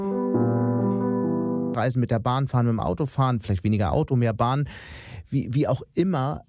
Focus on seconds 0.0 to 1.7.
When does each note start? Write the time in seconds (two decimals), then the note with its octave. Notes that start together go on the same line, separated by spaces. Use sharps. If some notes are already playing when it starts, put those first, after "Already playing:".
Already playing: G3
0.11 B3
0.34 A#2
0.56 B3
0.79 G3
1.00 B3
1.23 E3
1.46 B3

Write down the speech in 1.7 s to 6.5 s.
reisen, mit der Bahn fahren, mit dem Auto fahren, vielleicht weniger Auto, mehr Bahn, wie, wie auch immer.